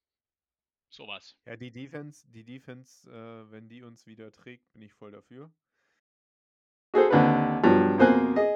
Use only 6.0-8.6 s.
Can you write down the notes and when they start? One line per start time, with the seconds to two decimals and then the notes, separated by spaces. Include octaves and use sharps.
6.94 F#4 G#4 A4 C5
7.10 D#2 D3 C4 B4
7.64 G2 B2 F3 F#3
7.98 F2 B2 A#3 C5 G#5 F#6
8.36 G#4 D#5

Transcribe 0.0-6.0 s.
Sowas. Ja, die Defense, die Defense, äh, wenn die uns wieder trägt, bin ich voll dafür.